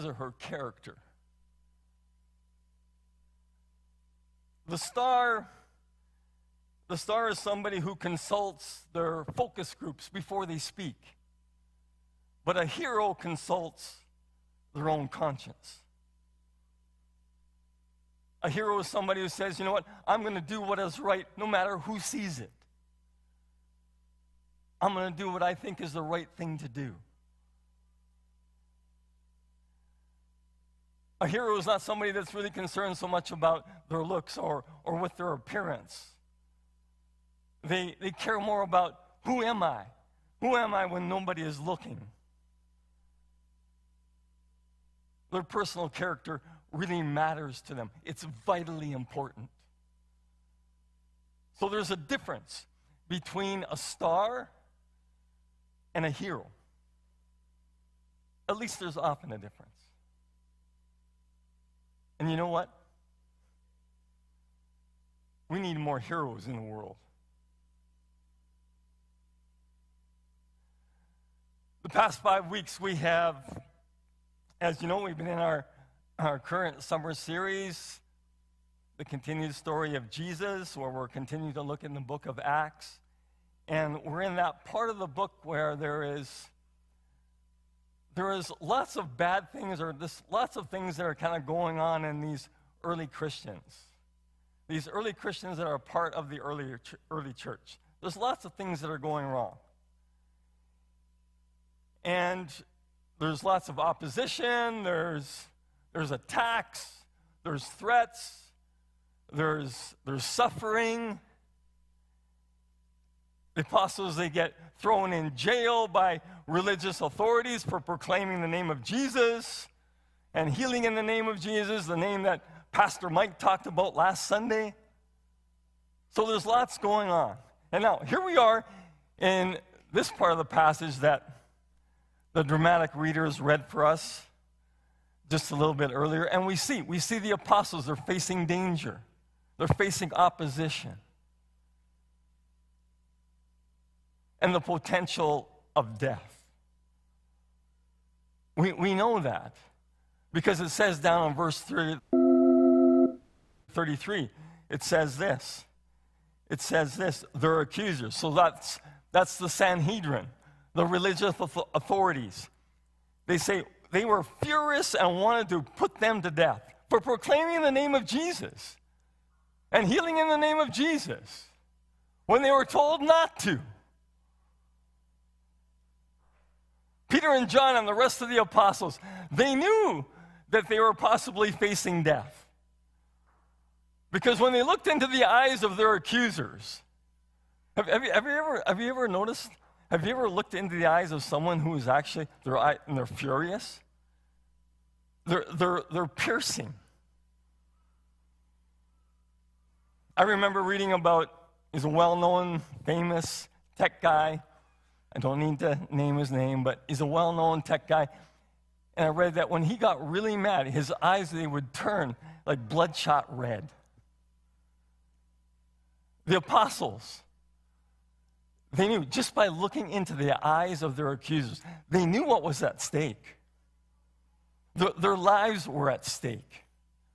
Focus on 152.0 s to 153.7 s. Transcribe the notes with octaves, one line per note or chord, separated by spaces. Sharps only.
C4 F4 E5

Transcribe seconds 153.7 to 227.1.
33, it says this. It says this, their accusers. So that's, that's the Sanhedrin, the religious authorities. They say, they were furious and wanted to put them to death for proclaiming the name of Jesus and healing in the name of Jesus when they were told not to. Peter and John and the rest of the apostles, they knew that they were possibly facing death. Because when they looked into the eyes of their accusers, have, have, you, have, you, ever, have you ever noticed have you ever looked into the eyes of someone who is actually, they're, and they're furious? They're, they're, they're piercing. I remember reading about, he's a well known, famous tech guy. I don't need to name his name, but he's a well known tech guy. And I read that when he got really mad, his eyes, they would turn like bloodshot red. The apostles, they knew just by looking into the eyes of their accusers, they knew what was at stake. Their, their lives were at stake.